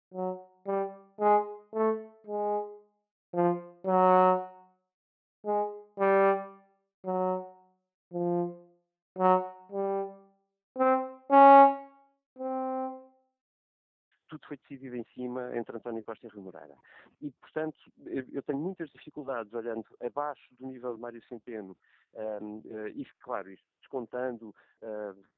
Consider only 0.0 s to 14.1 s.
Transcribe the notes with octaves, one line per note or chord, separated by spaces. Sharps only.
F#3
G3
G#3
A3
G#3
F3
F#3
G#3
G3
F#3
F3
F#3
G3
C4
C#4
C4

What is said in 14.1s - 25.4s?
tudo foi decidido em cima entre António Costa e Rui Moreira. E, portanto, eu tenho muitas dificuldades olhando abaixo do nível de Mário Centeno, um, uh, e, claro, isto descontando uh,